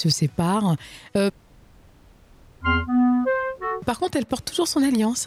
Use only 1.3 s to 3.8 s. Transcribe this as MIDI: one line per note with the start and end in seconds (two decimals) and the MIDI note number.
2.63 2.79 40
2.63 2.79 60
2.63 2.79 84
2.63 2.79 89
2.88 3.21 59
3.26 3.50 72
3.60 3.75 66
3.60 3.75 69